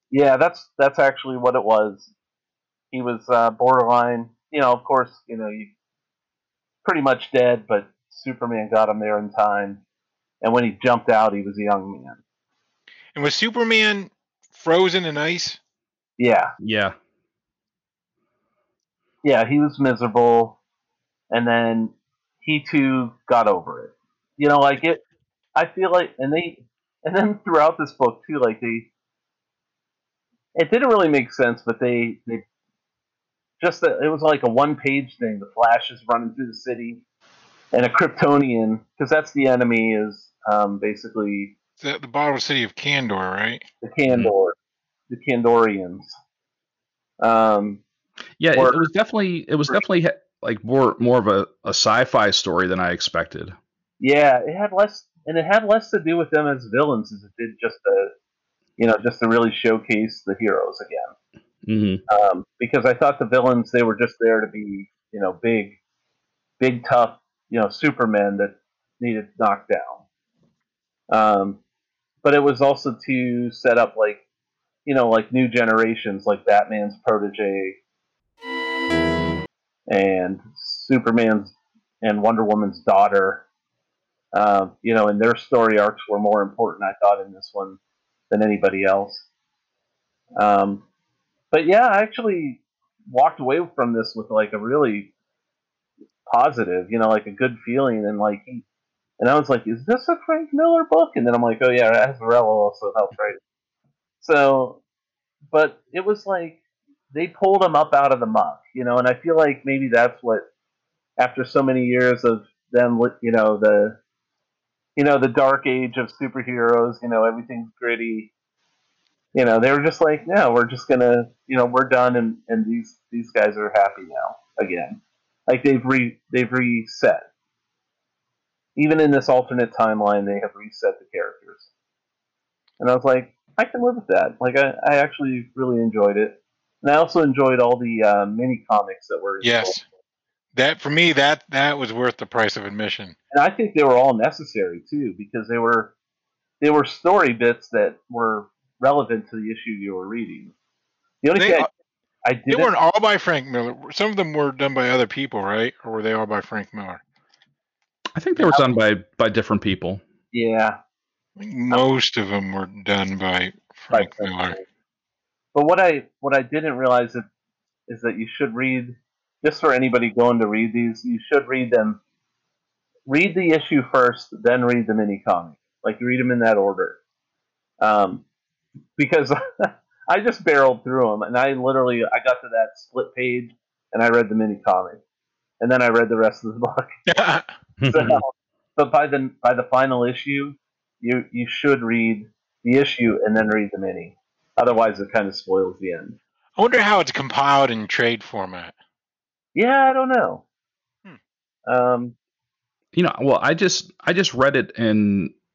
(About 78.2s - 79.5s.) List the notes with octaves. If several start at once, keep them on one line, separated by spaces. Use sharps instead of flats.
C4 E4 A#4 B5
E2 D#3 F#3 E4